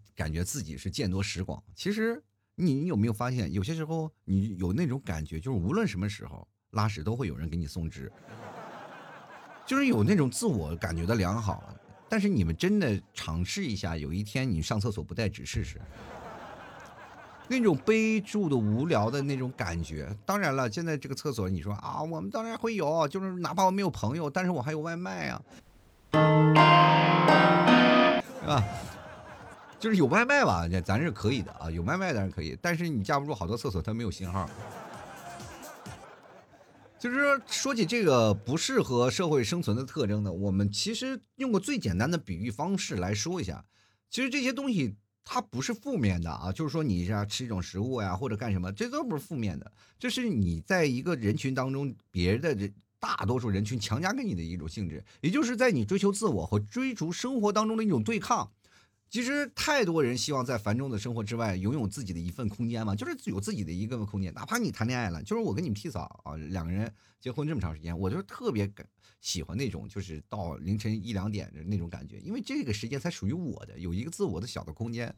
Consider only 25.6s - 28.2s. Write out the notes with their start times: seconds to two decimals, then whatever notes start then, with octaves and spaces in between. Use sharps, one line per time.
26.14 D#3 A4
26.56 F2 D#4 F4 A#5 C6
27.28 G3 D#4
27.67 F#2 B3 D#4 F4 D#5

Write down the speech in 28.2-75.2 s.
是吧？就是有外卖吧，咱是可以的啊，有外卖当然可以，但是你架不住好多厕所它没有信号。就是说，起这个不适合社会生存的特征呢，我们其实用个最简单的比喻方式来说一下。其实这些东西它不是负面的啊，就是说你像吃一种食物呀或者干什么，这都不是负面的，这是你在一个人群当中，别的人大多数人群强加给你的一种性质，也就是在你追求自我和追逐生活当中的一种对抗。其实太多人希望在繁重的生活之外拥有自己的一份空间嘛，就是有自己的一个空间。哪怕你谈恋爱了，就是我跟你们替嫂啊，两个人结婚这么长时间，我就特别感喜欢那种就是到凌晨一两点的那种感觉，因为这个时间才属于我的，有一个自我的小的空间。